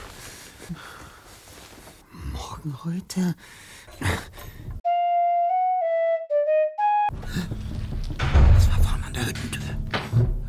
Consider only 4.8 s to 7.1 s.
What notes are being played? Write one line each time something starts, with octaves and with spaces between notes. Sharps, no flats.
F5
F#5
E5
D5
D#5
G#5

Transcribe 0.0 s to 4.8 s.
Morgenröte?